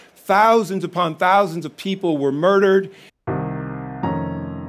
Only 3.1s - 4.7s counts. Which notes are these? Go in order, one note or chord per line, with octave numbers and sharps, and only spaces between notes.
C2 C3 D#3
F1 F2 D#3 A3 C#4 A#5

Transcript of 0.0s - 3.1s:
Thousands upon thousands of people were murdered